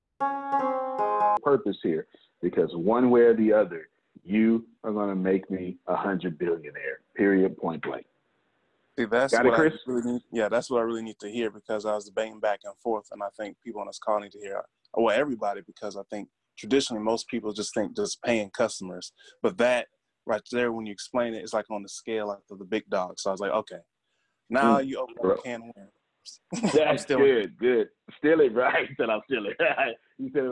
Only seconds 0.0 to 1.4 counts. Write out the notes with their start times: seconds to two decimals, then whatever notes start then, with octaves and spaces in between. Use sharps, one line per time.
0.20 C#4
0.52 C#4
0.59 C4
0.98 G#3
1.20 G#3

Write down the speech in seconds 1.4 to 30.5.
purpose here because one way or the other, you are going to make me a hundred billionaire. Period. Point blank. See, that's Got what it? I really need, yeah, that's what I really need to hear because I was debating back and forth, and I think people on this call need to hear, well, everybody, because I think traditionally most people just think just paying customers, but that right there, when you explain it, it's like on the scale of the big dog. So I was like, okay, now Mm. you open Bro. up a can of worms. That's still- good, good. Still it, right? Said I'm still it. you said it